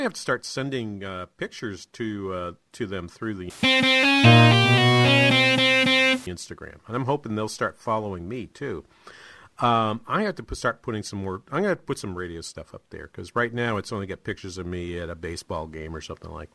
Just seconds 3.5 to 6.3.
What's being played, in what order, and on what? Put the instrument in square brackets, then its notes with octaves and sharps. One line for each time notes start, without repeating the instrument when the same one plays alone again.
[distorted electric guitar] C4
C4
C#4
[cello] A#2 [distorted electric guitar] D#4
[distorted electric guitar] G4
[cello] B2
[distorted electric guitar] F#4
C#4
C4
C4
C4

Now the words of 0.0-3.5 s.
to have to start sending uh, pictures to uh, to them through the